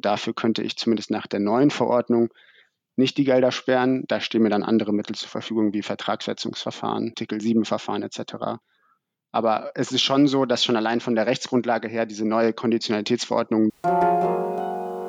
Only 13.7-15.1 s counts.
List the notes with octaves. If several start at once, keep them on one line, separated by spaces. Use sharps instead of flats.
F3 F#3
F4 G#4
F#3 G#3 A#3
F#5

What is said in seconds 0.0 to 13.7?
Dafür könnte ich zumindest nach der neuen Verordnung nicht die Gelder sperren. Da stehen mir dann andere Mittel zur Verfügung wie Vertragssetzungsverfahren, Artikel 7 Verfahren etc. Aber es ist schon so, dass schon allein von der Rechtsgrundlage her diese neue Konditionalitätsverordnung